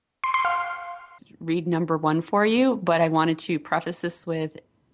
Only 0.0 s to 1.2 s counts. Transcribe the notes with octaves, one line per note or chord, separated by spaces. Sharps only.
C6
C6
F5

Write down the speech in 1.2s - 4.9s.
read number one for you, but I wanted to preface this with